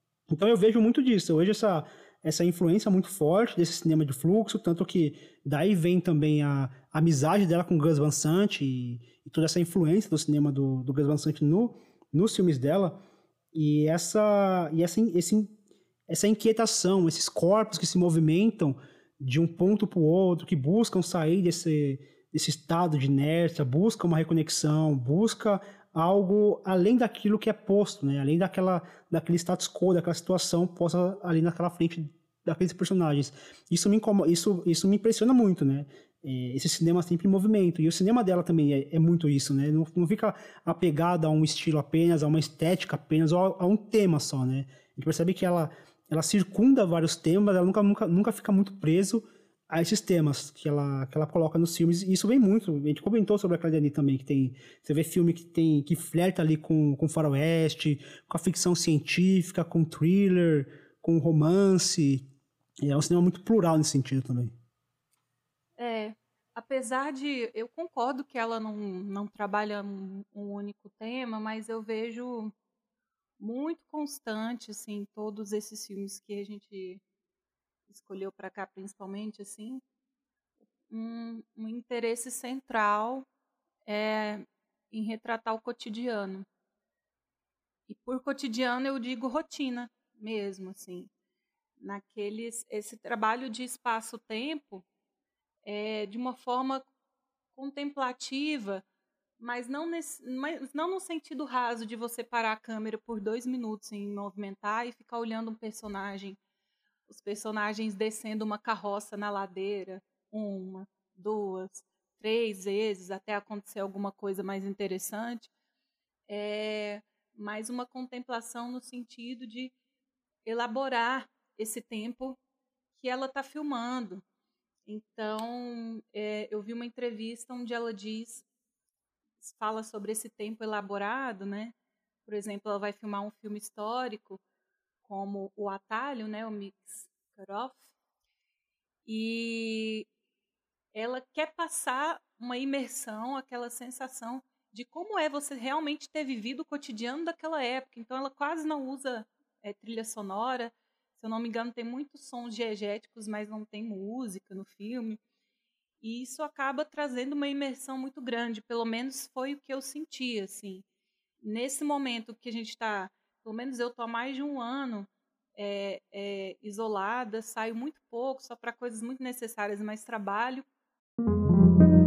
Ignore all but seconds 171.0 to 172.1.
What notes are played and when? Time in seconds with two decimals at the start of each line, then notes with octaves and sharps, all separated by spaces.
171.19 A#3
171.27 F2 G#3
171.45 C#3 F3
171.54 G3
171.63 F2
171.80 F2 D#4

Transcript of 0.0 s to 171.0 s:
Então eu vejo muito disso. Eu vejo essa, essa influência muito forte desse cinema de fluxo, tanto que daí vem também a, a amizade dela com Gus Van Sant e, e, toda essa influência do cinema do, do Gus Van Sant no, nos filmes dela. E essa e essa, esse, essa inquietação, esses corpos que se movimentam de um ponto para o outro, que buscam sair desse, desse estado de inércia, buscam uma reconexão, busca algo além daquilo que é posto, né? Além daquela, daquele status quo, daquela situação posta ali naquela frente daqueles personagens. Isso me incomoda, isso, isso me impressiona muito, né? é, esse cinema sempre em movimento. E o cinema dela também é, é muito isso, né? Não, não, fica apegada a um estilo apenas, a uma estética apenas, ou a, a, um tema só, né? A gente percebe que ela, ela circunda vários temas, ela nunca, nunca, nunca fica muito preso a esses temas que ela, que ela coloca nos filmes. E isso vem muito. A gente comentou sobre a Claudiane também, que tem. Você vê filme que tem que flerta ali com, com faroeste, com a ficção científica, com thriller, com romance. E é um cinema muito plural nesse sentido também. É, apesar de eu concordo que ela não, não trabalha um, um único tema, mas eu vejo muito constante assim todos esses filmes que a gente escolheu para cá principalmente assim um, um interesse central é em retratar o cotidiano. E por cotidiano eu digo rotina mesmo assim. Naqueles esse trabalho de espaço-tempo é, de uma forma contemplativa, mas não, nesse, mas não no sentido raso de você parar a câmera por dois minutos em movimentar e ficar olhando um personagem, os personagens descendo uma carroça na ladeira, uma, duas, três vezes, até acontecer alguma coisa mais interessante. É mais uma contemplação no sentido de elaborar esse tempo que ela está filmando. Então, é, eu vi uma entrevista onde ela diz, fala sobre esse tempo elaborado, né? Por exemplo, ela vai filmar um filme histórico, como O Atalho, né? O Mix Cut-Off. E ela quer passar uma imersão, aquela sensação de como é você realmente ter vivido o cotidiano daquela época. Então, ela quase não usa é, trilha sonora, se eu não me engano, tem muitos sons diegéticos, mas não tem música no filme. E isso acaba trazendo uma imersão muito grande, pelo menos foi o que eu senti, assim. Nesse momento que a gente está, pelo menos eu estou há mais de um ano é, é, isolada, saio muito pouco, só para coisas muito necessárias, mas trabalho